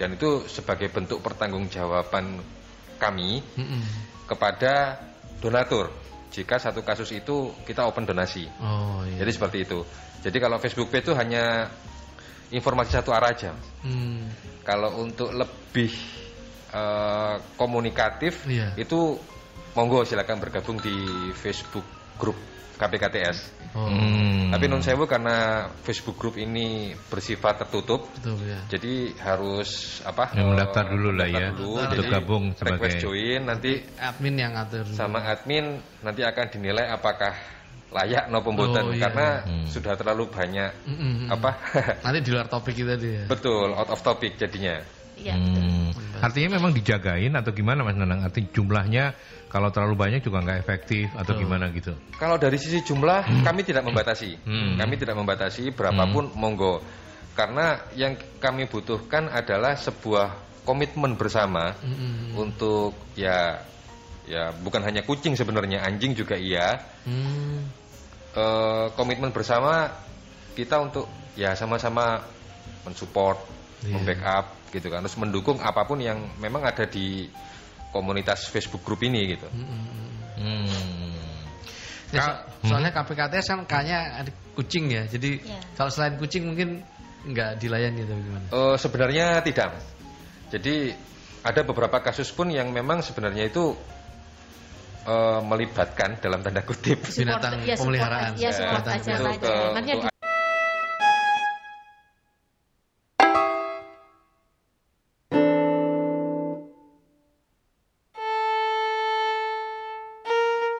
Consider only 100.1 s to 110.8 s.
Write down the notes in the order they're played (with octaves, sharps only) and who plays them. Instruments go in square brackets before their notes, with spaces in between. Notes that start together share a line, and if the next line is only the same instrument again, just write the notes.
[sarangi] E5
G#5
[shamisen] E4 G4 [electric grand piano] C7
[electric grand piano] E5 C#6 D#6
[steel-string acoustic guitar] E3 C4 D4 A4
[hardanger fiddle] A4
A#4